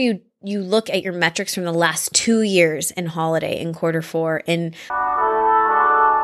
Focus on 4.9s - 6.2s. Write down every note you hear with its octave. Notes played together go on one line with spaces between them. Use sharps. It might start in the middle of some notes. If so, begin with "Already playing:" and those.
Already playing: B3 D4 F#4
A3 E4 A4
G#3 D4 F#4 A4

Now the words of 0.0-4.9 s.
you you look at your metrics from the last two years in holiday in quarter four in